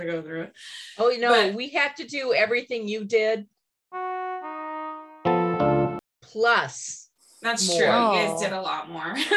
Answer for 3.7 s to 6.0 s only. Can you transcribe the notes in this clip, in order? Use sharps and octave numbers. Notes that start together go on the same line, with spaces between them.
F#4
D#4
F3 B3 A4 A5
C#2 D4 F4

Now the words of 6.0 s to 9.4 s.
plus that's more. true you guys did a lot more.